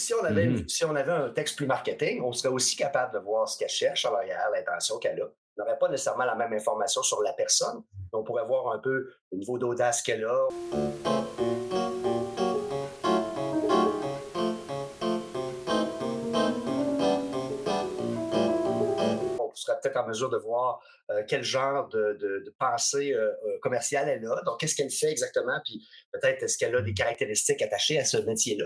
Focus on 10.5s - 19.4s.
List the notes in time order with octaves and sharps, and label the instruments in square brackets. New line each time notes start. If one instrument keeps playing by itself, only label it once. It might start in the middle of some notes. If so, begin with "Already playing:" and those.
Already playing: [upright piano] F4
[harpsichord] D2
C#3 E3 A3 C4
[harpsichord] A#2 [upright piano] F#4
[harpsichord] F#3 A#3 [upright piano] F#4
[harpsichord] A#2 [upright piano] G4
[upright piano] G4
[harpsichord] F#3 A#3 [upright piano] G4
[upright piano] G#4
[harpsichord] C#3
[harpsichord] F#3 A3 C#4 F4 [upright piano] E4
[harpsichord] C#3 [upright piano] E4
[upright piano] D#4
G#4
[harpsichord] F#3 A3 C#4 F4 [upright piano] G4
[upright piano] G#4
[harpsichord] C#3
F3 A3
C#3
F3 A3
[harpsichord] C3 [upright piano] F#4
[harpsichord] E3 A3 C4 D#4 [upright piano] E4
[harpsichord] C3 [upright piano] A#3
[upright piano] A#3
[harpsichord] E3 A3 C4 D#4
[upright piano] B3
[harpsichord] C3 [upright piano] C#4
[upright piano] D4
C#4
[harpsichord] E3 G3 B3 D4 [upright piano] C#4
[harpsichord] C3 [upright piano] G4
[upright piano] G#4
[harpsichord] E3 G3 B3 D4 [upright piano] G#4
[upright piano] F#4
[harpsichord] A#1
[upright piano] E4
[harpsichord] A2 E3 G3 [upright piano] F4
[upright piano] E4
[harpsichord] A#1 [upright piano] G4
[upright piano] G#4
G4
[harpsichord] A2 E3 G3
[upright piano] F#4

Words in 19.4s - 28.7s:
On serait peut-être en mesure de voir euh, quel genre de, de, pensée euh, euh, commerciale elle a. Donc, qu'est-ce qu'elle fait exactement? Puis peut-être est-ce qu'elle a des caractéristiques attachées à ce métier-là?